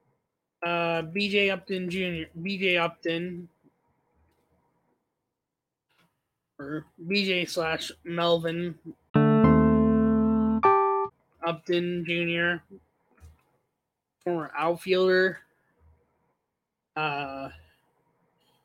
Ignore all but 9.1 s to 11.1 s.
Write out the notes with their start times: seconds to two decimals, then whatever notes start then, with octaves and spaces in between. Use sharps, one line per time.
9.16 D3 A3
9.44 D#2 C4 C6
10.63 G4 A5 D6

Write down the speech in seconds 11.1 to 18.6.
Upton Jr. Former outfielder. Uh,